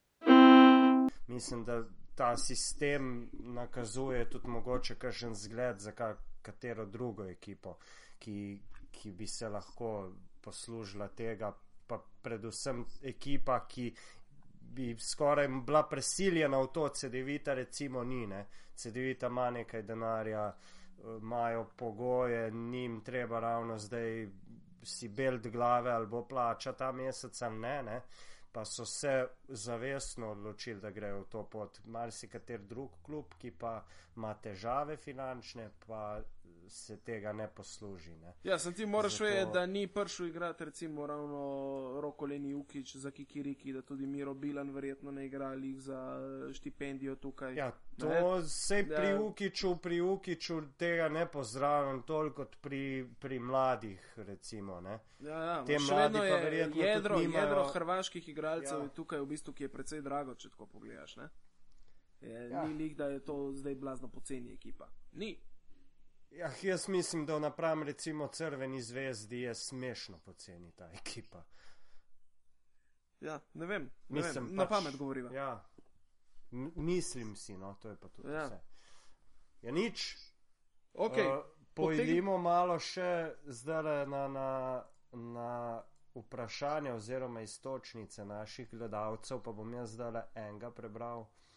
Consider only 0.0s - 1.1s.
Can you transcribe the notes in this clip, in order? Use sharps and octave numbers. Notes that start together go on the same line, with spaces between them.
C4 E4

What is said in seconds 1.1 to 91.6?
mislim, da ta sistem nakazuje tudi mogoče kakšen zgled za ka, katero drugo ekipo, ki, ki bi se lahko poslužila tega, pa predvsem ekipa, ki bi skoraj bila prisiljena v to, CD-vita recimo ni, ne. CD-vita ima nekaj denarja, eh, imajo pogoje, njim treba ravno zdaj si belt glave ali bo plača ta mesec ali ne, ne. Pa so se zavestno odločili, da grejo v to pot. Marsikater drug klub, ki pa ima težave finančne, pa se tega ne posluži. Ne. Ja, sem ti moraš Zato- vedeti, da ni prišel igrati recimo ravno Rokoleni Ukič za Kikiriki, da tudi Miro Bilan verjetno ne igra lih za štipendijo tukaj. Ja, to Ne? se pri Ja. Ukiču, pri Ukiču tega ne pozdravljam toliko kot pri, pri mladih, recimo. Ne. Ja, ja, Te mladi pa je verjetno jedro, tudi nimajo- jedro hrvaških igralcev Ja. je tukaj v bistvu, ki je precej drago, če tako pogledaš. Ne? Je, Ja. Ni lik, da je to zdaj blazno poceni ekipa. Ni. Ja, jaz mislim, da napram recimo Crveni zvezdi je smešno poceni ta ekipa. Ja, ne vem, ne Mislim, vem. na pač, pamet govoriva. Ja, M mislim si, no, to je pa tudi Ja. vse. Ja, nič. Okay. Uh, pojdimo malo še zdaj na, na, na vprašanje oziroma istočnice naših gledalcev, pa bom jaz zdaj enega prebral.